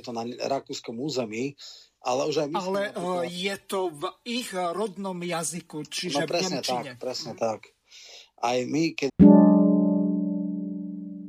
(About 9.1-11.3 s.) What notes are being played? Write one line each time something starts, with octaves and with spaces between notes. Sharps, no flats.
F#3 G#3 D4